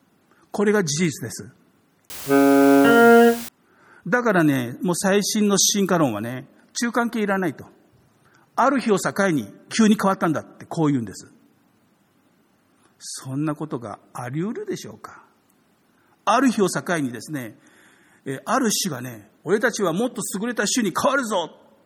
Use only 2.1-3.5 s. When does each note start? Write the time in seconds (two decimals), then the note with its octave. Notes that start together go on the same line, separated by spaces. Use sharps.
2.29 C#3
2.85 A#3